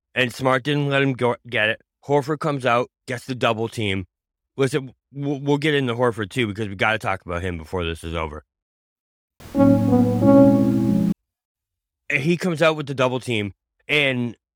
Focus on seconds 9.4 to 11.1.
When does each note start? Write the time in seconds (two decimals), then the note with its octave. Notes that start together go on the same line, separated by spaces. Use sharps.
9.55 A2 F#3 A#3 C#4 D#4
9.88 B3
10.22 B2 G#3 C4 C#4 E4
10.88 F3 G#3 C#4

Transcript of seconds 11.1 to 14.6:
And He comes out with the double team and